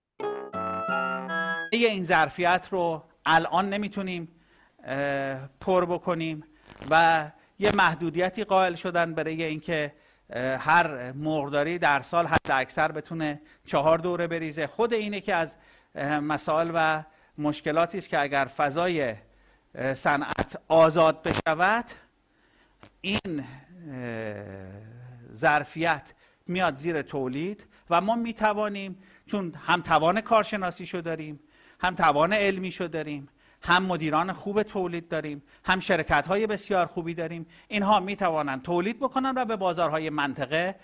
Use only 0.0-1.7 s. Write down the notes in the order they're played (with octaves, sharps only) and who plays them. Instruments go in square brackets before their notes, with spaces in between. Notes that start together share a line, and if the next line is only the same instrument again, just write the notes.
[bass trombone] C2 [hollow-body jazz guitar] G#4 A4
[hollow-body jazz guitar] F#2 [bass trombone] A2 [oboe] E5
[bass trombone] C3 [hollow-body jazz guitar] F#3 G#5 [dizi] F6
[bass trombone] E3 [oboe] E4 [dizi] G#6